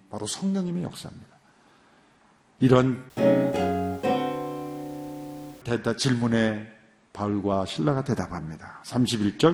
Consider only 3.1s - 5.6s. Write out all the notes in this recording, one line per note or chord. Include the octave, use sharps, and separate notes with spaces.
C3 F#3 A3 C#4 D#4 G#4
F#2 G#4 A#4 F5
D3 C4 F#4 B4 C5